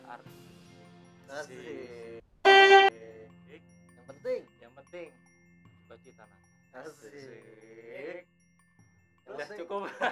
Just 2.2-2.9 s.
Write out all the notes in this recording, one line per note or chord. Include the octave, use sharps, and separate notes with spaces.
G4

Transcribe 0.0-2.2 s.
arti? Asik.